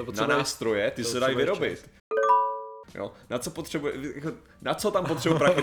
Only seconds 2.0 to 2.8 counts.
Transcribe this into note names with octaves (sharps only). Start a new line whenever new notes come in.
A4
C#5
D6
B5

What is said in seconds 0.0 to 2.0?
to na potřebuje- nástroje, ty se dají vyrobit.